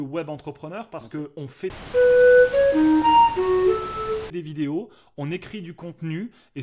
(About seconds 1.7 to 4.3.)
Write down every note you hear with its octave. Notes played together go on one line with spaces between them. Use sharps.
B4
C#5
D#4
A#5
F#4
A4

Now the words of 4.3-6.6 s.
des vidéos, on écrit du contenu, et